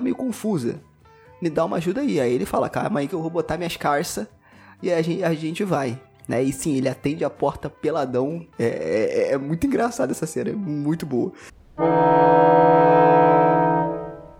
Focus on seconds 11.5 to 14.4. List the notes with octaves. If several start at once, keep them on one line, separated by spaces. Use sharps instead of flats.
D3 E3 D#4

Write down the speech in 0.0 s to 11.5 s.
meio confusa. Me dá uma ajuda aí. Aí ele fala: calma aí que eu vou botar minhas carças e a gente, a gente vai. Né? E sim, ele atende a porta peladão. É, é- é muito engraçado essa cena, é muito boa.